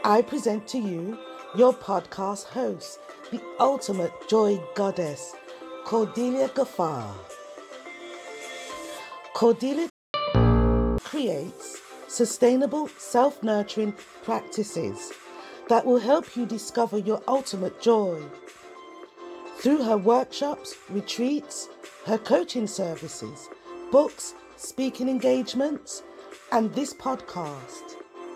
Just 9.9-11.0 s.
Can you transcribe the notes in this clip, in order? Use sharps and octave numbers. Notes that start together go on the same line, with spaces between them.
D5
A#1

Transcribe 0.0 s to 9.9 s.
I present to you your podcast host, the ultimate joy goddess, Cordelia Gafar. Cordelia